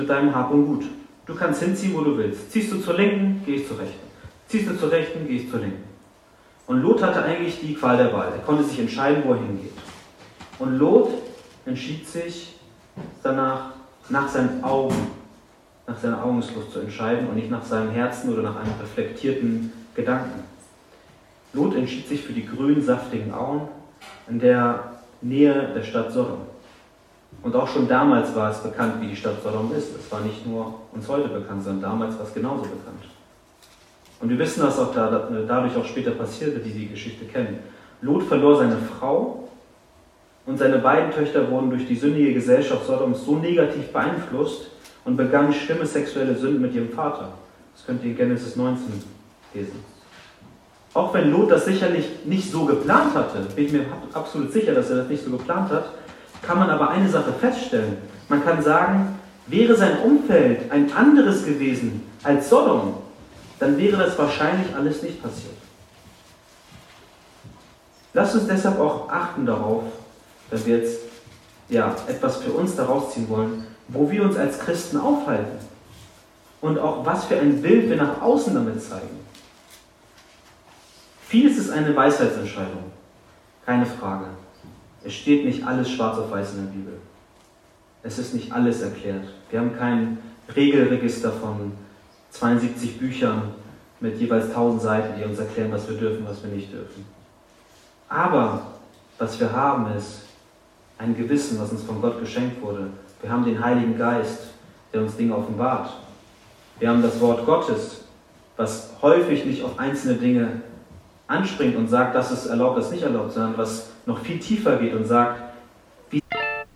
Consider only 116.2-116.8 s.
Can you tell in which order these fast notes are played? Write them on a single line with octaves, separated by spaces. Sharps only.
F5 A4 A#5 D5 A5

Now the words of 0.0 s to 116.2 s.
mit deinem Hab und Gut. Du kannst hinziehen, wo du willst. Ziehst du zur Linken, gehe ich zur Rechten. Ziehst du zur Rechten, gehe ich zur Linken. Und Lot hatte eigentlich die Qual der Wahl. Er konnte sich entscheiden, wo er hingeht. Und Lot entschied sich danach, nach seinen Augen, nach seiner Augenslust zu entscheiden und nicht nach seinem Herzen oder nach einem reflektierten Gedanken. Lot entschied sich für die grünen, saftigen Auen in der Nähe der Stadt Sodom. Und auch schon damals war es bekannt, wie die Stadt Sodom ist. Es war nicht nur uns heute bekannt, sondern damals war es genauso bekannt. Und wir wissen, was auch da, dadurch auch später passierte, die die Geschichte kennen. Lot verlor seine Frau und seine beiden Töchter wurden durch die sündige Gesellschaft Sodoms so negativ beeinflusst und begannen schlimme sexuelle Sünden mit ihrem Vater. Das könnt ihr in Genesis 19 lesen. Auch wenn Lot das sicherlich nicht so geplant hatte, bin ich mir absolut sicher, dass er das nicht so geplant hat, kann man aber eine Sache feststellen. Man kann sagen, wäre sein Umfeld ein anderes gewesen als Sodom, dann wäre das wahrscheinlich alles nicht passiert. Lasst uns deshalb auch achten darauf, wenn wir jetzt ja, etwas für uns daraus ziehen wollen, wo wir uns als Christen aufhalten und auch was für ein Bild wir nach außen damit zeigen. Vieles ist eine Weisheitsentscheidung, keine Frage. Es steht nicht alles schwarz auf weiß in der Bibel. Es ist nicht alles erklärt. Wir haben kein Regelregister von 72 Büchern mit jeweils 1000 Seiten, die uns erklären, was wir dürfen, was wir nicht dürfen. Aber was wir haben ist ein Gewissen, was uns von Gott geschenkt wurde. Wir haben den Heiligen Geist, der uns Dinge offenbart. Wir haben das Wort Gottes, was häufig nicht auf einzelne Dinge anspringt und sagt, das ist erlaubt, das ist nicht erlaubt, sondern was noch viel tiefer geht und sagt, wie